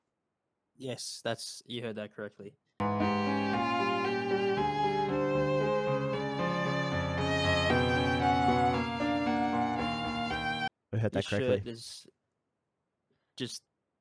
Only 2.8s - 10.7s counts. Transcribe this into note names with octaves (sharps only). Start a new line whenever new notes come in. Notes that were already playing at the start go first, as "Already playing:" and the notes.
Already playing: G#2 E3
G#2 G4
C#4
A#2 F4
G3
A#2 G4
G3
D2 G#4
G3
D3 C5
D2
G#3
C#3
C#3 D5
F3
C#3
F2
C#3 D#5
F2
B2 G5
C#4
C#4 F#5
B2
A#3 F5
D4
A#3 F#5
A#2
D#2 F5
D#2
D#2 G5